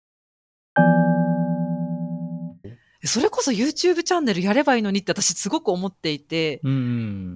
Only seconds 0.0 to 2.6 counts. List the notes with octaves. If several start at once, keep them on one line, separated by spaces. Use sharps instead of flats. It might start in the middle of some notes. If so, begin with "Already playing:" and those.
E3 F3 B3 D5 G#5 G6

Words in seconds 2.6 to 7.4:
それこそ YouTube チャンネルやればいいのにって私すごく思っていて、うん。